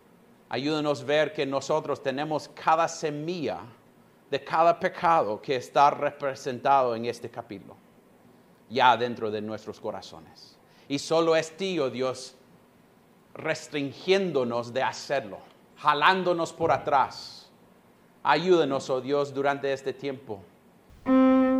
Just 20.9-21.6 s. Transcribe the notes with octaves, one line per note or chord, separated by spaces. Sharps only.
C4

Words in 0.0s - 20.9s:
Ayúdanos ver que nosotros tenemos cada semilla de cada pecado que está representado en este capítulo, ya dentro de nuestros corazones. Y solo es ti, oh Dios, restringiéndonos de hacerlo, jalándonos por atrás. Ayúdenos, oh Dios, durante este tiempo,